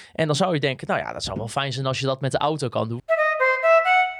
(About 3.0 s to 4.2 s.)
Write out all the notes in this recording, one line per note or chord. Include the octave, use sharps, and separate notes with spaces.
E5
D#5
C5
E5
F#5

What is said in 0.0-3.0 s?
En dan zou je denken, nou ja, dat zou wel fijn zijn als je dat met de auto kan doen.